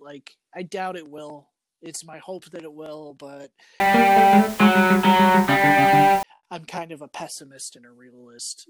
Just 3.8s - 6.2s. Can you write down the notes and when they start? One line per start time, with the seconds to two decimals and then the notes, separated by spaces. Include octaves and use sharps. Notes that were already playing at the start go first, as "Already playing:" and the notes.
Already playing: G3
3.94 A#3
4.16 A3
4.33 G#3
4.38 A3
4.60 F#3 G#3
4.75 G3
4.90 G3
5.04 F#3 G3
5.19 G3
5.34 G3
5.49 C#3 G3
5.64 D3
5.78 C#3
5.93 D3